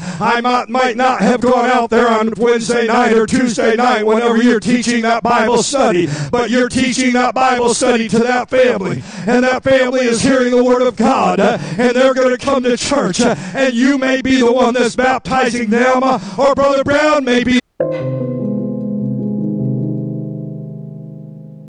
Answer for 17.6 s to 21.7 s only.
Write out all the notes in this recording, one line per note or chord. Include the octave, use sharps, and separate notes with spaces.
D#3 C5
C3
B3
G#3
G#3
G#3
C3
G#3
D#3
C3
D#3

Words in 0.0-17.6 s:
I might, might not have gone out there on Wednesday night or Tuesday night whenever you're teaching that Bible study, but you're teaching that Bible study to that family. And that family is hearing the Word of God, uh, and they're going to come to church, uh, and you may be the one that's baptizing them, uh, or Brother Brown may be